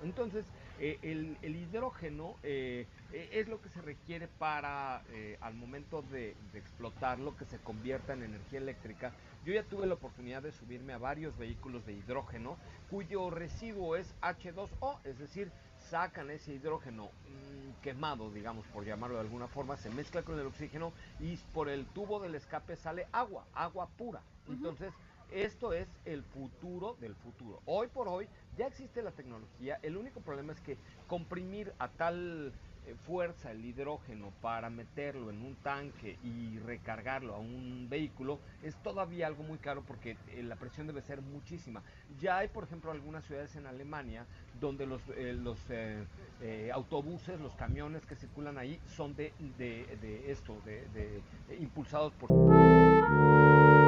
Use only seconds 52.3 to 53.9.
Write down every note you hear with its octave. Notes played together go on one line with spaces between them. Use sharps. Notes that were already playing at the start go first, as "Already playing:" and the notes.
Already playing: C2 C3 E3
A4
D2 D3 A#4